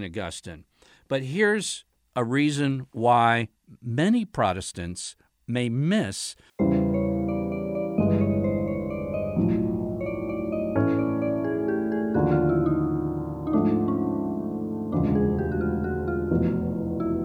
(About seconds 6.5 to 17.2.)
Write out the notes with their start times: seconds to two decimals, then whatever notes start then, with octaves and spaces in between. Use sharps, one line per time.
6.59 E2 C#3 E3 G3 C5
6.94 C#5
7.28 D5
7.52 D5
7.75 D5
7.98 G1 G2 E3 G#3 D#5
8.21 C#5
8.44 C5
8.67 C#5
8.90 D5
9.14 D#5
9.36 B1 A2 F3
10.01 C#5
10.06 D5
10.29 D5
10.52 D#5
10.75 A2 E3 A3 C#4
10.99 D5
11.22 D5
11.44 G#4
11.68 G4
11.92 G#4
12.14 D#2 D3 F3 F#4
12.32 F4
12.49 E4
12.66 D#4
13.47 D#4
13.53 G#2 F3 A3 D4
13.88 C#4
14.92 E1 D2 C#3 F3 G#3 D4
15.15 G#4
15.39 G4
15.52 F#4
15.61 F4
15.84 F#4
16.08 F4
16.31 F1 E2 B2
17.00 E4